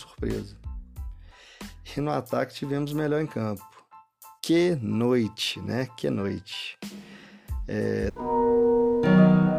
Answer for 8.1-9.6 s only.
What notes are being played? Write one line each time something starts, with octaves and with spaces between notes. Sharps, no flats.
B2 A#4 B4
D#3 F#3
D#5 F5 F#5